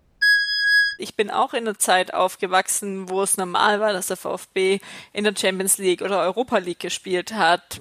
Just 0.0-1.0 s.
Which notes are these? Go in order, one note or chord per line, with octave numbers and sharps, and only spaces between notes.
G#6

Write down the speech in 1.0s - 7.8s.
Ich bin auch in einer Zeit aufgewachsen, wo es normal war, dass der VfB in der Champions League oder Europa League gespielt hat.